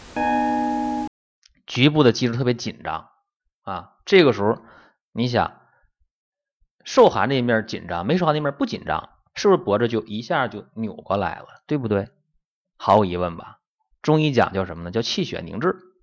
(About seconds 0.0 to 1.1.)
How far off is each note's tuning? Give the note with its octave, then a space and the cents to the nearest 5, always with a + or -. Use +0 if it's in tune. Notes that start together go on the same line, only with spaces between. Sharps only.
B3 +0 D#4 -35 G#5 +0